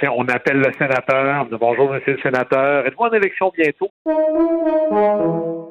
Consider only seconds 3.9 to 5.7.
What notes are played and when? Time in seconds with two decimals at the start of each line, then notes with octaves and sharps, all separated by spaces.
4.06 D#4
4.35 E4
4.63 D#4
4.91 G#3
5.20 E3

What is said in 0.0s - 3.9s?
on appelle le sénateur, on dit bonjour, monsieur le sénateur, êtes-vous en élection bientôt?